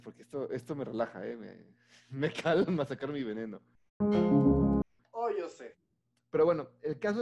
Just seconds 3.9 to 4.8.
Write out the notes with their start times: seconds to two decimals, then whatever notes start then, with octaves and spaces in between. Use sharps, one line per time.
4.00 G#3
4.15 F3
4.31 C#3
4.45 C#2
4.61 G#3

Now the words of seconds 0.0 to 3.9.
porque esto, esto me relaja, ¿eh? me, me calma sacar mi veneno.